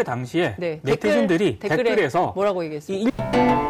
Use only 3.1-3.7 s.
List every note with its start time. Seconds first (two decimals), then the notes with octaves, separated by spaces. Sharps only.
3.19 C2
3.33 F3 B3 D4
3.49 D3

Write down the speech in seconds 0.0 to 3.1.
당시에 네. 네티즌들이 댓글, 에서 뭐라고 이 얘기했습니까?